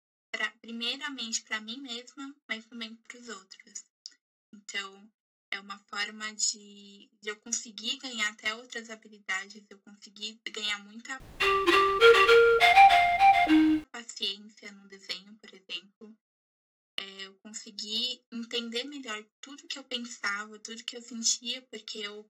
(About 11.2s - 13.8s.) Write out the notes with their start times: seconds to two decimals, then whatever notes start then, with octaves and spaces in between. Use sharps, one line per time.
11.40 G4
11.65 F4
11.71 G4
11.99 A#4
12.13 G4
12.27 A#4
12.59 F5
12.74 G5
12.88 F5
13.19 G5
13.32 F5
13.47 D#4